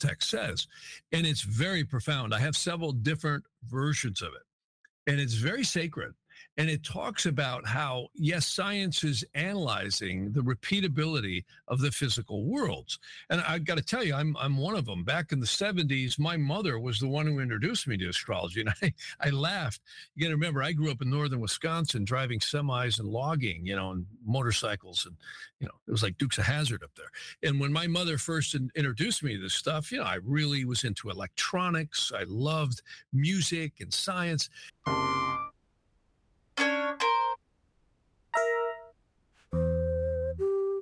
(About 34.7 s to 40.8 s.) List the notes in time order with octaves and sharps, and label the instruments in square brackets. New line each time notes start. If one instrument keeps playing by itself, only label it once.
[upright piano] F#1 C3 A5 [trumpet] C6 [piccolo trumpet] D6
[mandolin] C#4 D4 A4 C#5
A#4 C5
[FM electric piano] A#4 E5 A#5
[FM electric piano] E2 [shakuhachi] C5
[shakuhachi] G4